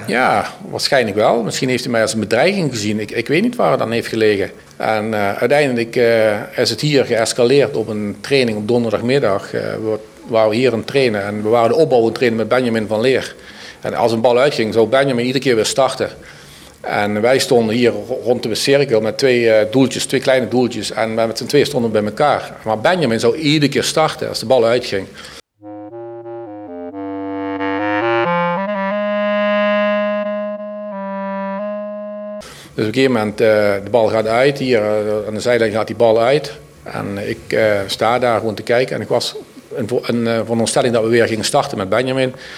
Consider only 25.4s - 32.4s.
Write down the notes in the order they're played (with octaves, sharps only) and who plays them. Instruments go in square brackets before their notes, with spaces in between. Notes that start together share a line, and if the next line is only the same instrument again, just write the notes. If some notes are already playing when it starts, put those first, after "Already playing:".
[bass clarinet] G#2
A#2
A#2
G#2
F2
G2
G2
G#2
A#2
F3
G3
G#3
G3
G#3
G#3
G#3
G3
G#3